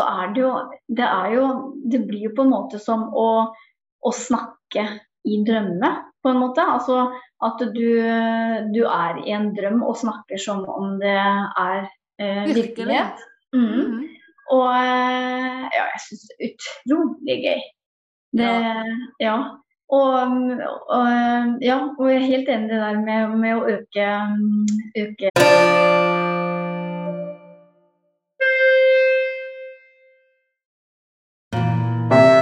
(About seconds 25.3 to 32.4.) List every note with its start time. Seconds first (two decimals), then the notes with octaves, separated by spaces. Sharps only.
25.36 F3 D4
28.41 C5
31.53 A#2 E3
32.11 C3 E5